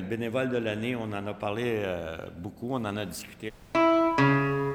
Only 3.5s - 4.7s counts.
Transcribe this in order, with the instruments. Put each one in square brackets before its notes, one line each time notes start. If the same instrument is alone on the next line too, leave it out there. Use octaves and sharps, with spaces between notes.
[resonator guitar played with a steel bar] E4
C#3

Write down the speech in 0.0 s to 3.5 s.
bénévole de l'année, on en a parlé euh, beaucoup, on en a discuté